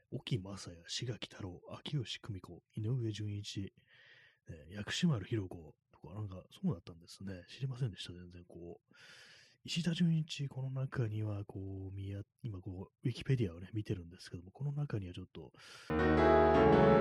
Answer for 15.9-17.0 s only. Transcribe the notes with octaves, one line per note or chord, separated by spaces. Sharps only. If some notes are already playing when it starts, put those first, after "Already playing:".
Already playing: D#2 D#3
D#4 F#4
E4 G#4
C#2 C#3 E3 A3 C#4
F#3 A3